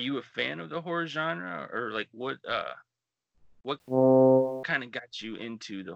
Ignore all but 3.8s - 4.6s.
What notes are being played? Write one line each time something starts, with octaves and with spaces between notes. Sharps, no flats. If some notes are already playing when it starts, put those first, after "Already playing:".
C3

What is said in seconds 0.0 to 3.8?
you a fan of the horror genre, or like what? Uh, what